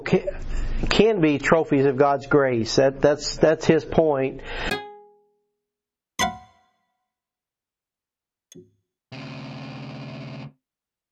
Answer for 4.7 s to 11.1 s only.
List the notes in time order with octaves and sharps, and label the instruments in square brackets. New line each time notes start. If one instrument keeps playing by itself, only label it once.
[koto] G#4
[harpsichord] F5 F#5 B5 C6
[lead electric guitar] D2 C3